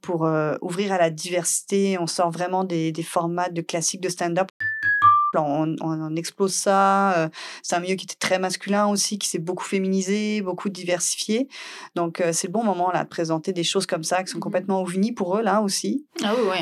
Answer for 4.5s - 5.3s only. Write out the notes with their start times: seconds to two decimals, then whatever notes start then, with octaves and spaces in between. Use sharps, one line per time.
4.60 A6
4.83 G#6
5.02 D6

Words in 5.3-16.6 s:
Là, on, on, on explose ça. C'est un milieu qui était très masculin aussi, qui s'est beaucoup féminisé, beaucoup diversifié. Donc, euh, c'est le bon moment là de présenter des choses comme ça qui sont Mhm. complètement ovnis pour eux là aussi. Ah oui, oui.